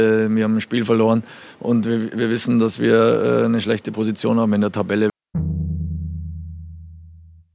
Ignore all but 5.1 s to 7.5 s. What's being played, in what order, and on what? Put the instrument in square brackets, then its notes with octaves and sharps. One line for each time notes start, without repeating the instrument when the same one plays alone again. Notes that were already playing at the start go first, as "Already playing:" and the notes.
[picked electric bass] E2 D#3 E3 F#3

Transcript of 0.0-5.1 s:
Äh, wir haben ein Spiel verloren und wir, wir wissen, dass wir äh, eine schlechte Position haben in der Tabelle.